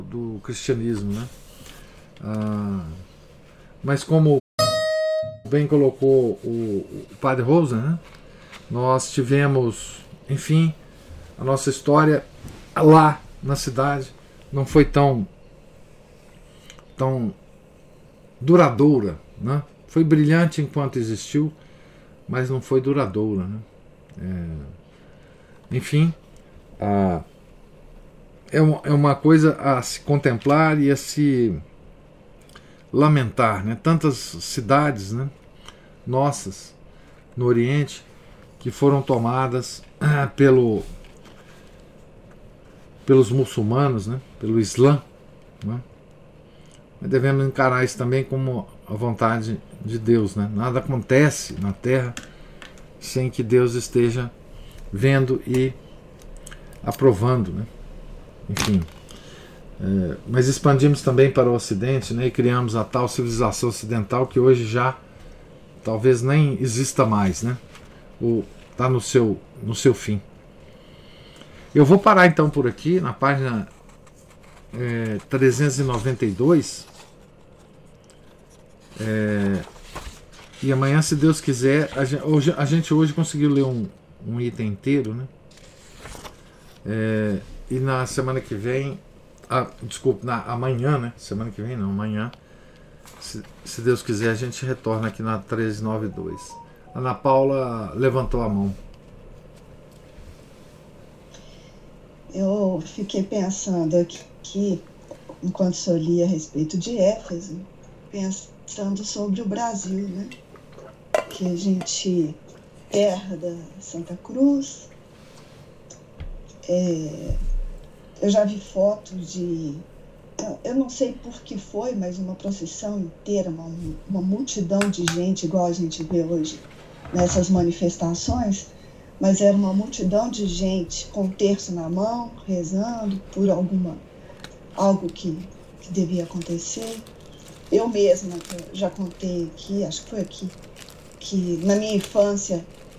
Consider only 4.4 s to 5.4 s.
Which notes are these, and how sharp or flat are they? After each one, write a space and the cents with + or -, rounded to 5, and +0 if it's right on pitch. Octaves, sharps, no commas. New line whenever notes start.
D#5 +20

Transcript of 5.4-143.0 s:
bem colocou o, o Padre Rosa, né, nós tivemos, enfim, a nossa história lá na cidade não foi tão tão duradoura, né? Foi brilhante enquanto existiu, mas não foi duradoura, né? É, enfim, a, é, uma, é uma coisa a se contemplar e a se lamentar, né? Tantas cidades, né? Nossas no Oriente que foram tomadas ah, pelo pelos muçulmanos, né? Pelo Islã, né? Mas devemos encarar isso também como a vontade de Deus, né? Nada acontece na Terra sem que Deus esteja vendo e aprovando, né? Enfim. É, mas expandimos também para o Ocidente né, e criamos a tal civilização ocidental que hoje já talvez nem exista mais, né? Está no seu, no seu fim. Eu vou parar então por aqui, na página é, 392. É, e amanhã, se Deus quiser, a gente hoje, a gente hoje conseguiu ler um, um item inteiro, né? É, e na semana que vem ah, desculpa, na, amanhã, né? Semana que vem não, amanhã. Se, se Deus quiser, a gente retorna aqui na 1392. Ana Paula levantou a mão. Eu fiquei pensando aqui, enquanto o senhor lia a respeito de Éfeso, pensando sobre o Brasil, né? Que a gente, terra da Santa Cruz, é, eu já vi fotos de. Eu não sei por que foi, mas uma procissão inteira, uma, uma multidão de gente, igual a gente vê hoje nessas manifestações, mas era uma multidão de gente com um terço na mão, rezando por alguma algo que, que devia acontecer. Eu mesma já contei aqui, acho que foi aqui, que na minha infância